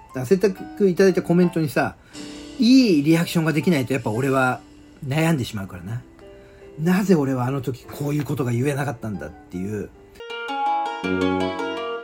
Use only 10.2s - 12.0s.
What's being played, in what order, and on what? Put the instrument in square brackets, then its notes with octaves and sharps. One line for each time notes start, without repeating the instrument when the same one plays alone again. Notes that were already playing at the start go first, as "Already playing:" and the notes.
Already playing: [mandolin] A#4
A#3
C#4
E4
A#4
[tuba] F#2 [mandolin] A#3
[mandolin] C#4
E4
A#4
A#3